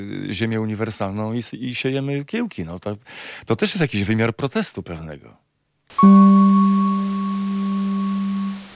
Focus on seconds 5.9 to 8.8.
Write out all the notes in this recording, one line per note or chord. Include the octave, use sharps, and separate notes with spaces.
G3 C#6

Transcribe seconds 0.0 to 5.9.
y, ziemię uniwersalną i, i siejemy kiełki. No, to, to też jest jakiś wymiar protestu pewnego.